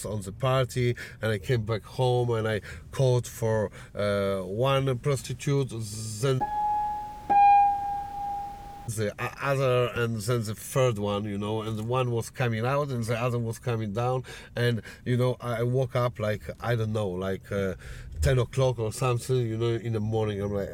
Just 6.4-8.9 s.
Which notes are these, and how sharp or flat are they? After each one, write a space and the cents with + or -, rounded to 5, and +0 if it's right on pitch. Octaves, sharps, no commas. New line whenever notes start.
G#5 +15
G#5 -45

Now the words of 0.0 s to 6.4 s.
on the party and I came back home and I called for one prostitute then